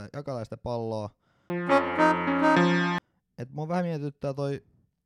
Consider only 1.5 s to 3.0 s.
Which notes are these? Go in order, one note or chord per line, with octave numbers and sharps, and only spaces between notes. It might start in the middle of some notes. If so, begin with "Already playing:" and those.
Already playing: F3
F2 C#4
F2 D#4
C#4
D#4
F3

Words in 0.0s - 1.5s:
sitä palloa.